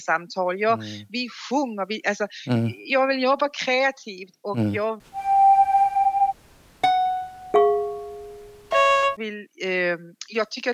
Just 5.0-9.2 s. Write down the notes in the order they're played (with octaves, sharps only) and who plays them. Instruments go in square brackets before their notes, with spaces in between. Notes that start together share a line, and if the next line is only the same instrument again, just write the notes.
[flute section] G5
[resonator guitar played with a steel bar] F#5
[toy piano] G#4 F5 C#6
[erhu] C#5 [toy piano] E5